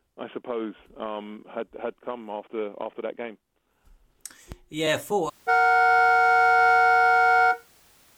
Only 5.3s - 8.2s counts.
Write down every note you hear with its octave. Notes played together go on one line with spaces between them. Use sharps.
A#4 F#5